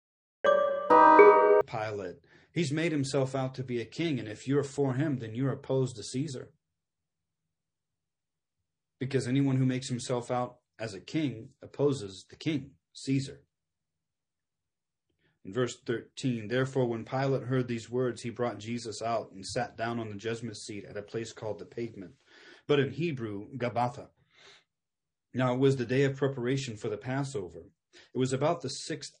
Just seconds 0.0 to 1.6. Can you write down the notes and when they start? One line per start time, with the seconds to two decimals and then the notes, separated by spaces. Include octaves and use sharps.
0.44 C#5 D5 D6
0.90 D#4 G4 B4
1.19 G#4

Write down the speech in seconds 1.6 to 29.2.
Pilate, He's made himself out to be a king, and if you're for him, then you're opposed to Caesar. Because anyone who makes himself out as a king opposes the king, Caesar. In verse 13, therefore, when Pilate heard these words, he brought Jesus out and sat down on the judgment seat at a place called the pavement, but in Hebrew, Gabbatha. Now it was the day of preparation for the Passover. It was about the sixth